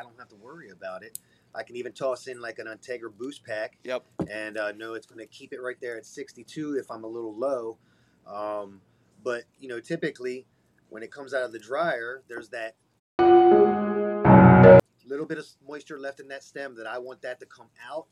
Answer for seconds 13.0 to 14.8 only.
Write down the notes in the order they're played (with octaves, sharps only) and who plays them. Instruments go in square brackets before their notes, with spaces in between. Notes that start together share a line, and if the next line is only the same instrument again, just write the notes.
[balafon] F4 [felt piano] F#5
[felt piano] G#3
C2 F#2 B2
[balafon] A#4 C#5 D#5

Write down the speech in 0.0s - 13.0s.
I don't have to worry about it. I can even toss in like an Integra Boost pack. Yep. And uh, know it's going to keep it right there at 62 if I'm a little low. Um, but you know, typically when it comes out of the dryer, there's that